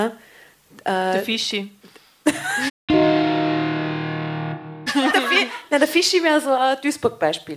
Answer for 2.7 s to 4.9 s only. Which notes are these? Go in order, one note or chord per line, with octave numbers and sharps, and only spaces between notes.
D#3 D#4 F4 F#4